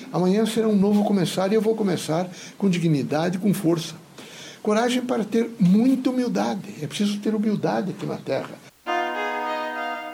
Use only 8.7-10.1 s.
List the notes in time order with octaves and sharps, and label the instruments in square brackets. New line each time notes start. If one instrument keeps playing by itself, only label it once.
[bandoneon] B3 D#4 [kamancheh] F4
[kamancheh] G#4
D#5
F5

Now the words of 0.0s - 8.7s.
Amanhã será um novo começar e eu vou começar com dignidade, com força. Coragem para ter muita humildade. É preciso ter humildade aqui na Terra.